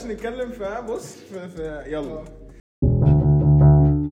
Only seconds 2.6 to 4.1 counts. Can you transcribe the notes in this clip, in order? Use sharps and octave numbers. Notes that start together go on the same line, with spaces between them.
E1
D2
D2
D2
D2
D3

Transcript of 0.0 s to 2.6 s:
نتكلم في بص في, في يلا